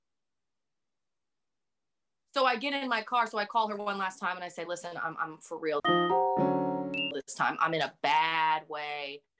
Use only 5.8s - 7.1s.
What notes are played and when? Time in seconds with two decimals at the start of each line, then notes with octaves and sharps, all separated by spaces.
5.84 F3 D#4 F4 D#6 A#6 G7
6.10 G4 C5 F#5 A#5
6.37 D3 F#3 C#4
6.94 E7 F7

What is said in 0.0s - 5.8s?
So I get in my car. So I call her one last time and I say, listen, I'm, I'm for real